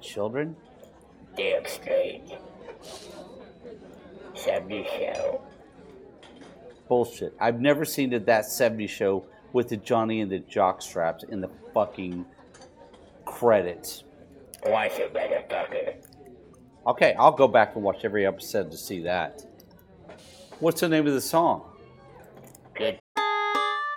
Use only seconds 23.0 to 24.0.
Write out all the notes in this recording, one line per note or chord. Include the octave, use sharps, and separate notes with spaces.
G#4 A5
D5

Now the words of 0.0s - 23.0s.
Children? Damn Straight, 70 Show. Bullshit. I've never seen it, that 70 show with the Johnny and the jock straps in the fucking credits. Watch it, motherfucker. Okay, I'll go back and watch every episode to see that. What's the name of the song? Good